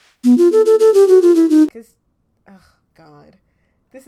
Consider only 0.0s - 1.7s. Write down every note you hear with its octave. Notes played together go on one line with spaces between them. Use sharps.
B3
F4
A4
A4
A4
G4
F#4
F4
E4
D#4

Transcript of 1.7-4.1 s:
cuz oh god this